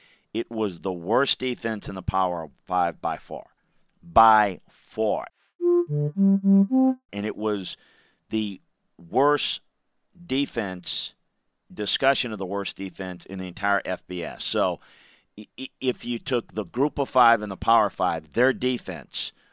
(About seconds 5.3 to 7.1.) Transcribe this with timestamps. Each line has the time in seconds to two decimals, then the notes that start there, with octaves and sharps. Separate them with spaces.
5.61 F4
5.88 D3
6.16 G3
6.42 G3
6.70 C4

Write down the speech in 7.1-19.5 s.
And it was the worst defense, discussion of the worst defense in the entire FBS. So if you took the group of five and the Power Five, their defense